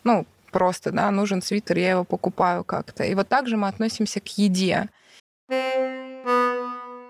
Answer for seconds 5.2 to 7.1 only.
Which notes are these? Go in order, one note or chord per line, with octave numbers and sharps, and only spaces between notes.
C4
B3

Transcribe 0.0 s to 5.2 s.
Ну, просто, да, нужен свитер, я его покупаю как-то. И вот так же мы относимся к еде.